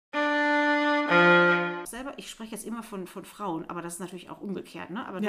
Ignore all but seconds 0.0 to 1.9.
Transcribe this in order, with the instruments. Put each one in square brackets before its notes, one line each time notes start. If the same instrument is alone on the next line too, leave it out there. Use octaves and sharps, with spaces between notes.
[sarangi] D4
F3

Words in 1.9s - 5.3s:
selber, ich spreche jetzt immer von, von Frauen, aber das ist natürlich auch umgekehrt, ne? Aber Ja.